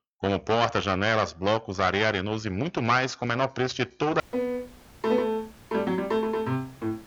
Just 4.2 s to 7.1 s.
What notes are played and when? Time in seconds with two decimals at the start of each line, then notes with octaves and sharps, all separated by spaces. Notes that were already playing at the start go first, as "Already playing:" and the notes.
4.33 B3
5.04 A3
5.10 B3
5.18 A3
5.71 A3
5.74 G3
5.87 F#3
5.98 G3
6.10 A3
6.23 A3
6.33 A3
6.46 C3
6.82 A2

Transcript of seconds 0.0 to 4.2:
como portas, janelas, blocos, areia, arenoso e muito mais, com o menor preço de toda